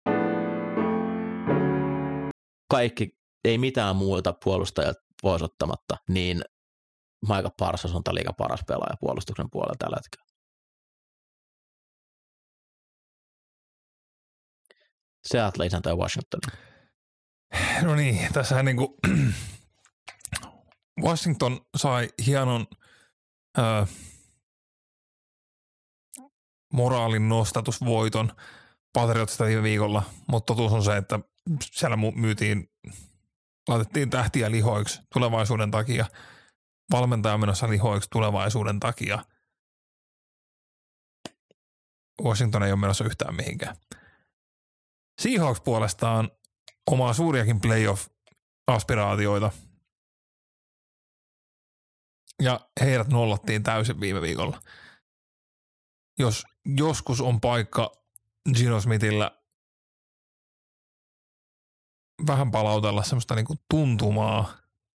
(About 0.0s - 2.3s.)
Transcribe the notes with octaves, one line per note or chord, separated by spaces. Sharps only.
A2 F3 G#3 B3 D4
F2 F3 A3
D2 C#3 F#3 C#4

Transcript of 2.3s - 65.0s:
kaikki, ei mitään muuta puolustajat pois ottamatta, niin Michael Parsons on liigan paras pelaaja puolustuksen puolella tällä hetkellä. Seattle isäntä Washington. No niin, tässähän niinku Washington sai hienon ö, moraalin nostatusvoiton Patriotsista viime viikolla, mutta totuus on se, että siellä myytiin, laitettiin tähtiä lihoiksi tulevaisuuden takia, valmentaja menossa lihoiksi tulevaisuuden takia. Washington ei ole menossa yhtään mihinkään. Seahawks puolestaan omaa suuriakin playoff-aspiraatioita. Ja heidät nollattiin täysin viime viikolla. Jos joskus on paikka Gino Smithillä vähän palautella semmoista niinku tuntumaa